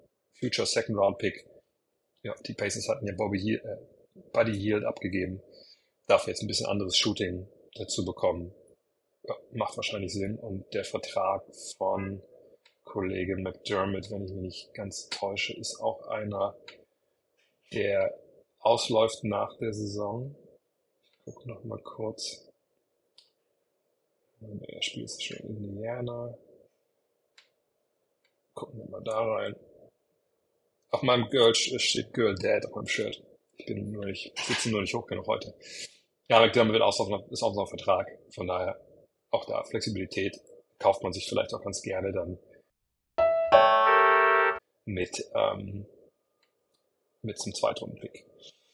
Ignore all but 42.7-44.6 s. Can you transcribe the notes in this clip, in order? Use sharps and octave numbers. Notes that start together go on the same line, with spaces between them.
E5
A3 C#5 G5
G4 A4 A#4